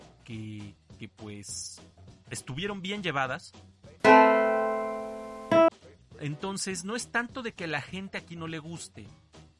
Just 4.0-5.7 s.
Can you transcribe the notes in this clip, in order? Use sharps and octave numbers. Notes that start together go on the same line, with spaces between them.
A3 C4 B4
E4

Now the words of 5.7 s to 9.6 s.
Entonces, no es tanto de que la gente aquí no le guste,